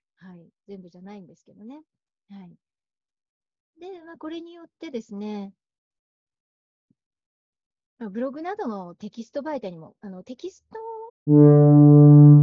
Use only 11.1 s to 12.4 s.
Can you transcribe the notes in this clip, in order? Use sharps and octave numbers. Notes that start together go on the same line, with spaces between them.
D3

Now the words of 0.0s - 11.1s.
はい。全部じゃないんですけどね。はい。で、まあ、これによってですね、ブログなどのテキスト媒体にも、あのテキスト